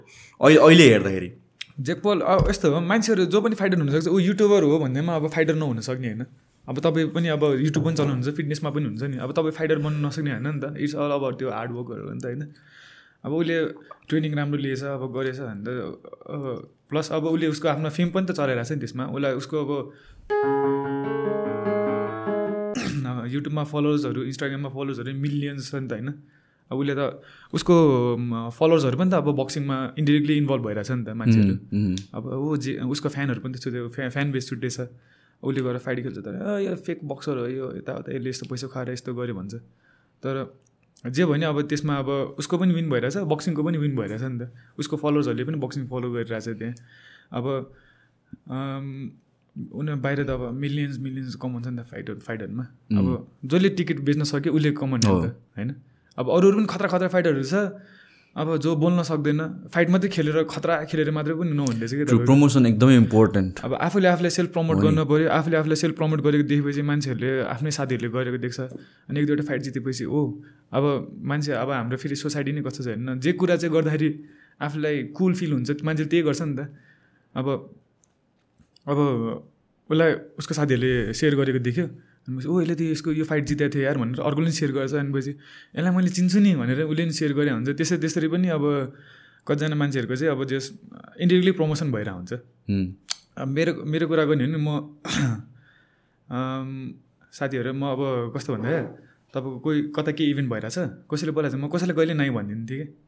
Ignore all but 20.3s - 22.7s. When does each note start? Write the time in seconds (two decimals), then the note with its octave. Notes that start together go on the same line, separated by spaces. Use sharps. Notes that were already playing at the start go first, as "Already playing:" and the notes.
Already playing: G#4
20.43 C#3
20.63 C#3
20.84 C#3
21.04 A3
21.25 G#3
21.45 A2
21.65 G#3
21.86 A2
22.07 E4
22.26 G#3
22.46 G#3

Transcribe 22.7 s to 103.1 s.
युट्युबमा फलोवर्सहरू इन्स्टाग्राममा फलोवर्सहरू मिलियन्स छ नि त होइन। अब उसले त उसको फलोवर्सहरू पनि त अब बक्सिङमा इन्डिरेक्टली इन्भल्भ भइरहेछ नि त मान्छेहरू। अब ऊ जे उसको फ्यानहरू पनि त त्यो फ्या फ्यान बेस छुट्टै छ उसले गएर फाइट खेल्छ तर यो फेक बक्सर हो यो यताउता यसले यस्तो पैसा खाएर यस्तो गर्यो भन्छ। तर जे भयो नि अब त्यसमा अब उसको पनि विन भइरहेछ बक्सिङको पनि विन भइरहेछ नि त। उसको फलोवर्सहरूले पनि बक्सिङ फलो गरिरहेछ त्यहाँ। अब उनीहरू बाहिर त अब मिलियन्स मिलियन्स कमाउँछ नि त फाइटर फाइटरमा अब जसले टिकट बेच्न सक्यो उसले कमाउने नि त होइन? अब अरू अरू पनि खतरा खतरा फाइटरहरू छ। अब जो बोल्न सक्दैन फाइट मात्रै खेलेर खतरा खेलेर मात्रै पनि नहुँदैछ कि प्रमोसन एकदमै इम्पोर्टेन्ट अब आफूले आफूलाई सेल्फ प्रमोट गर्नु पऱ्यो आफूले आफूलाई सेल्फ प्रमोट गरेको देखेपछि मान्छेहरूले आफ्नै साथीहरूले गरेको देख्छ। अनि एक दुईवटा फाइट जितेपछि ओ अब मान्छे अब हाम्रो फेरि सोसाइटी नै कस्तो छ होइन जे कुरा चाहिँ गर्दाखेरि आफूलाई कुल फिल हुन्छ मान्छेले त्यही गर्छ नि त। अब अब उसलाई उसको साथीहरूले सेयर गरेको देख्यो। अनि ओ यसले त यसको यो फाइट जितेको थियो यार भनेर अर्कोले पनि सेयर गर्छ। अनि पछि यसलाई मैले चिन्छु नि भनेर उसले पनि सेयर गरे हुन्छ। त्यसै त्यसरी पनि अब कतिजना मान्छेहरूको चाहिँ अब जस इन्डिरेक्टली प्रमोसन भइरहेको हुन्छ। अब मेरो मेरो कुरा गर्ने हो नि म साथीहरू म अब कस्तो भन्दा तपाईँको कोही कता के इभेन्ट भइरहेछ? कसैले बोलाएको छ? म कसैले कहिले नै भनिदिन्थेँ कि?